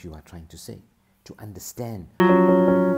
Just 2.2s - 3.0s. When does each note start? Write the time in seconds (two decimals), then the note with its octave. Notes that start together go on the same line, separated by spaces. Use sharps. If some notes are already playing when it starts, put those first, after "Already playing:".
Already playing: F3 F#3
2.29 C#4
2.49 C#4
2.68 C#4